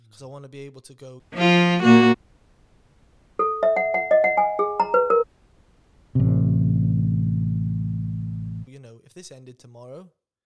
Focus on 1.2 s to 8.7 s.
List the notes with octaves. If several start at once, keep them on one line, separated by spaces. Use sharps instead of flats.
F3 F4
A#2 A#3 F#4
A4
E5
F#5
F#5
D#5
F#5
G#5
G#4
A#5
B4
A#4
A1 C3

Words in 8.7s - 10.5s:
You know, if this ended tomorrow,